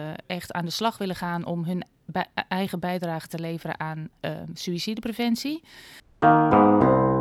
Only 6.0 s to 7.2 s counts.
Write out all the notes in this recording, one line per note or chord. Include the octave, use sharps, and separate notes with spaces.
D#3 A#3
G#2 B3
C2 C4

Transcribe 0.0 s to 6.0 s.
echt aan de slag willen gaan om hun eigen bijdrage te leveren aan suïcidepreventie.